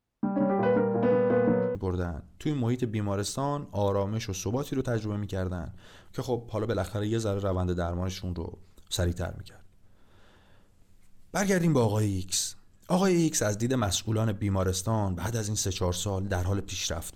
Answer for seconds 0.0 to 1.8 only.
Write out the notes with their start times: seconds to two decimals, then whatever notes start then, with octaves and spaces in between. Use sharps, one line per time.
0.23 G3
0.36 G3 C#4
0.50 G4
0.58 A#2 B4
0.76 G3 A#4
0.94 A#2
1.03 B3
1.12 G3
1.30 A#2 B3
1.47 F#3